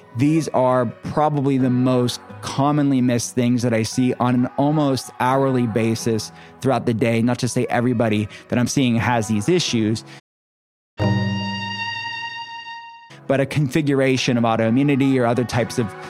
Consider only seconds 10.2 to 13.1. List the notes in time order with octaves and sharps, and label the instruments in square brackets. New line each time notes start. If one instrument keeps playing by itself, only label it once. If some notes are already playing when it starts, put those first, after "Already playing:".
[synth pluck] G#2 B2 G3 [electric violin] A#5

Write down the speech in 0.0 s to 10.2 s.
these are probably the most commonly missed things that I see on an almost hourly basis throughout the day. Not to say everybody that I'm seeing has these issues,